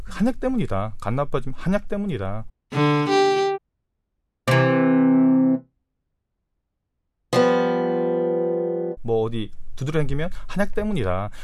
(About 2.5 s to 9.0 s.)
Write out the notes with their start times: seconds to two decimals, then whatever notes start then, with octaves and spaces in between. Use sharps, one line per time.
2.73 D3
3.10 G4
4.48 C3 E3
7.33 F3 G3 B3